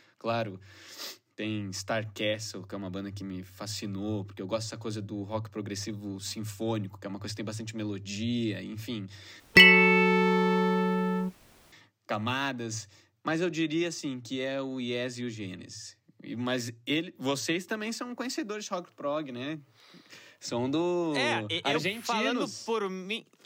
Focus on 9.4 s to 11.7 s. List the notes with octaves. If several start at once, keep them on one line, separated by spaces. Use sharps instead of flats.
F#3 A4 B6 C#7 E7 F#7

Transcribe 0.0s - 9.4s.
claro. Tem Star Castle, que é uma banda que me fascinou, porque eu gosto dessa coisa do rock progressivo sinfônico, que é uma coisa que tem bastante melodia, enfim,